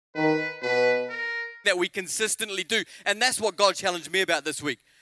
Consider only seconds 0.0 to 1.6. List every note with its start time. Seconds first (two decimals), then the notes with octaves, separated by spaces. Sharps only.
0.15 D#3 B4
0.62 B2 B4
1.09 A#4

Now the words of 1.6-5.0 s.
that we consistently do. And that's what God challenged me about this week.